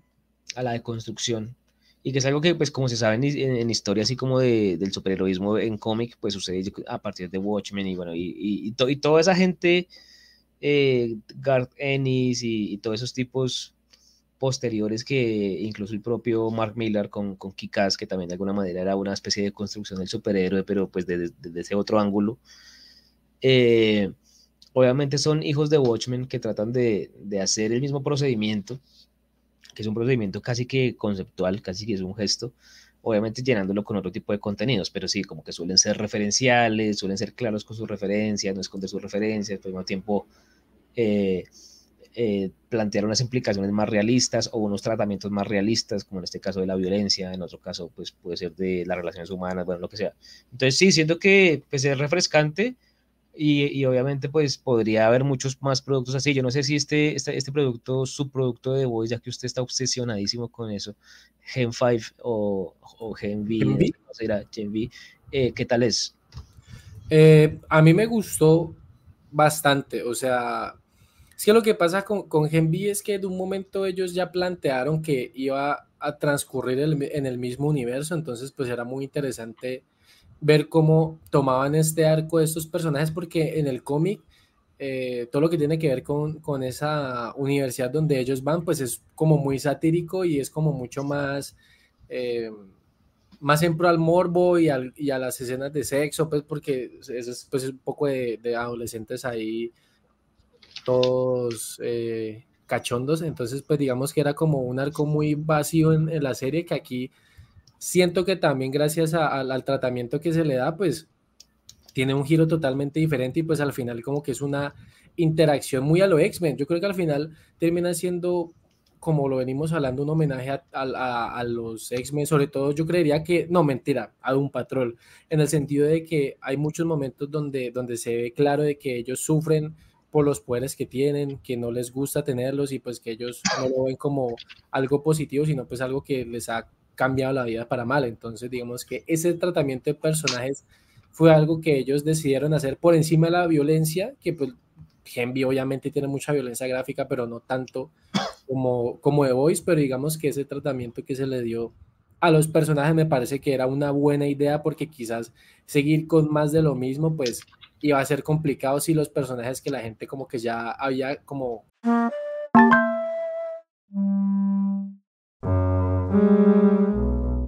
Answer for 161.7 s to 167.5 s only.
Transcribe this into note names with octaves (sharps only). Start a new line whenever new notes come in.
A#3
D5
A#3 G4 A5 A6
E5 C6 G6
G3
F#2
G3 G#3
B1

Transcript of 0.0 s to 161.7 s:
la deconstrucción. Y que es algo que, pues, como se sabe en, historia así como de, del superheroísmo en cómic, pues sucede a partir de Watchmen y bueno, y, y, y toda esa gente, eh, Garth Ennis y, todos esos tipos posteriores que incluso el propio Mark Millar con, con Kikaz, que también de alguna manera era una especie de construcción del superhéroe, pero pues desde, desde ese otro ángulo. Eh, obviamente son hijos de Watchmen que tratan de, hacer el mismo procedimiento, que es un procedimiento casi que conceptual, casi que es un gesto, obviamente llenándolo con otro tipo de contenidos, pero sí, como que suelen ser referenciales, suelen ser claros con sus referencias, no esconder sus referencias, pero al mismo tiempo eh, eh, plantear unas implicaciones más realistas o unos tratamientos más realistas, como en este caso de la violencia, en otro caso pues puede ser de las relaciones humanas, bueno, lo que sea. Entonces sí, siento que pues, es refrescante, y, obviamente pues podría haber muchos más productos así. Yo no sé si este, este, este producto, subproducto de Voice, ya que usted está obsesionadísimo con eso, Gen 5 o, o Gen V, ¿cómo será? Gen v eh, ¿qué tal es? Eh, a mí me gustó bastante, o sea, es que lo que pasa con, con Gen V es que de un momento ellos ya plantearon que iba a transcurrir en el mismo universo, entonces pues era muy interesante ver cómo tomaban este arco de estos personajes, porque en el cómic, eh, todo lo que tiene que ver con, esa universidad donde ellos van, pues es como muy satírico y es como mucho más, eh, más en al morbo y, y, a las escenas de sexo, pues porque es, pues, un poco de, adolescentes ahí, todos eh, cachondos, entonces pues digamos que era como un arco muy vacío en la serie que aquí siento que también gracias al tratamiento que se le da, pues tiene un giro totalmente diferente y pues al final como que es una interacción muy a lo X-Men. Yo creo que al final termina siendo, como lo venimos hablando, un homenaje a, los X-Men, sobre todo yo creería que, no, mentira, a un patrón, en el sentido de que hay muchos momentos donde, donde se ve claro de que ellos sufren por los poderes que tienen, que no les gusta tenerlos y pues que ellos no lo ven como algo positivo, sino pues algo que les ha cambiado la vida para mal. Entonces, digamos que ese tratamiento de personajes fue algo que ellos decidieron hacer por encima de la violencia, que pues Genvi obviamente tiene mucha violencia gráfica, pero no tanto como, como The Voice, pero digamos que ese tratamiento que se le dio a los personajes me parece que era una buena idea porque quizás seguir con más de lo mismo, pues iba a ser complicado si los personajes que la gente como que ya había como